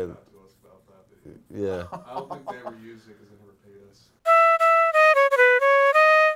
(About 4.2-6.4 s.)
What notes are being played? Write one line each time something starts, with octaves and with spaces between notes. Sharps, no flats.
E5
E5
D#5
C#5
C#5
B4
C#5
D#5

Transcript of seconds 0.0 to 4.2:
To us about that video. Yeah. I don't think they ever used it because they never paid us.